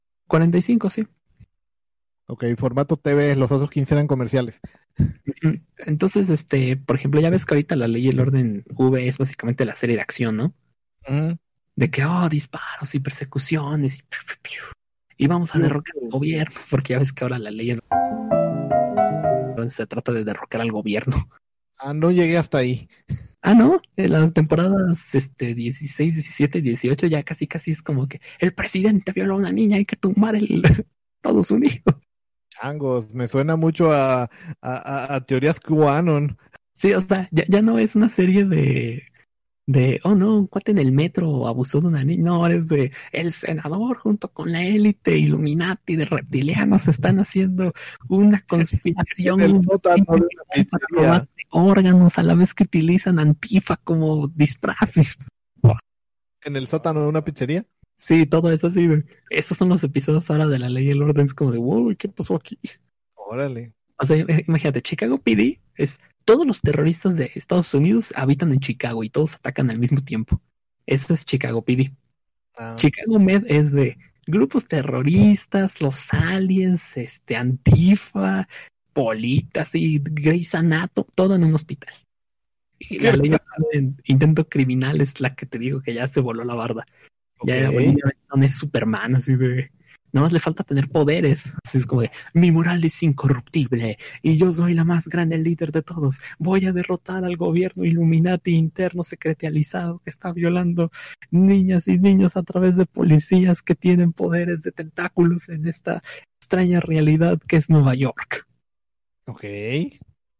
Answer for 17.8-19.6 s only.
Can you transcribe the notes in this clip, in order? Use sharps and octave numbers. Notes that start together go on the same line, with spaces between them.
C4 F5 G5
A3
E3 D5 E5
C#3
B3 D#5 F5
G#3
E5 F#5
D#3
D#5 F5
C3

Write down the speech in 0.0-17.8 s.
45, sí. Ok, formato TV, los otros 15 eran comerciales. Entonces, este, por ejemplo, ya ves que ahorita la ley y el orden V es básicamente la serie de acción, ¿no? De que, oh, disparos y persecuciones y, y vamos a derrocar al gobierno, porque ya ves que ahora la ley y el